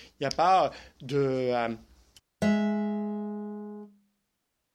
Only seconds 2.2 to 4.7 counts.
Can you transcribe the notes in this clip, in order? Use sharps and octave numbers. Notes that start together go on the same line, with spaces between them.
G#3 E5